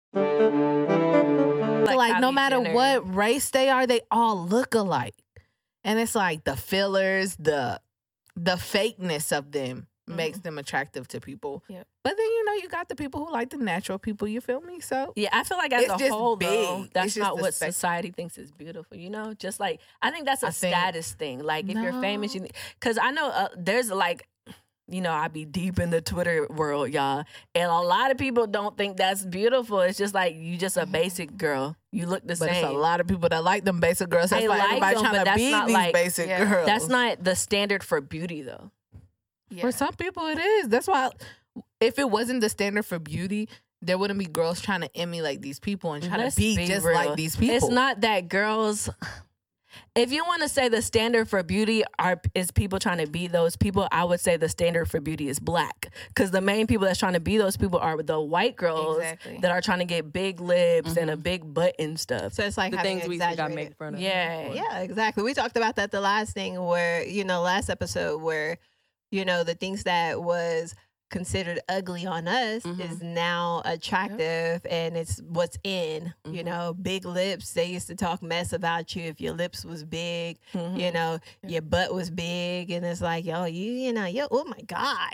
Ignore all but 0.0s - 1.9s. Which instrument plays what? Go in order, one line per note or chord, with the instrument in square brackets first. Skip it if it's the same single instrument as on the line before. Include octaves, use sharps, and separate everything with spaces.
[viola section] D3 D4 [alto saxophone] G3
[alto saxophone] A3
[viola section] D3 D4
[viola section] E3 E4 [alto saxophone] G3
[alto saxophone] D4
[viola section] D3 D4
[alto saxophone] C#4
A3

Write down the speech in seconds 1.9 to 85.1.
like alike. No matter Jenner. what race they are, they all look alike. And it's like the fillers, the the fakeness of them makes them attractive to people. Yep. But then you know you got the people who like the natural people. You feel me? So Yeah, I feel like as a just whole, though, that's just not what spec- society thinks is beautiful. You know, just like I think that's a I think- status thing. Like if you're famous, No. you because I know uh, there's like. You know, I be deep in the Twitter world, y'all. And a lot of people don't think that's beautiful. It's just like you just a mm-hmm. basic girl. You look the but same. it's a lot of people that like them basic girls. That's They why like everybody them, trying to be these like- basic Yeah. girls. That's not the standard for beauty, though. Yeah. For some people, it is. That's why, if it wasn't the standard for beauty, there wouldn't be girls trying to emulate these people and trying Let's to be, be just real. like these people. It's not that girls. If you want to say the standard for beauty are is people trying to be those people, I would say the standard for beauty is black. Because the main people that's trying to be those people are the white girls Exactly. that are trying to get big lips and a mm-hmm. big butt and stuff. so it's like the things we got exaggerated. made fun of. Yeah. Yeah, exactly. We talked about that the last thing where, you know, last episode where, you know, the things that was considered ugly on us Mhm. is now attractive and it's what's in. You Mhm. know, big lips. They used to talk mess about you if your lips was big, Mhm. you know, your butt was big and it's like, yo, you, you know, yo, oh my God,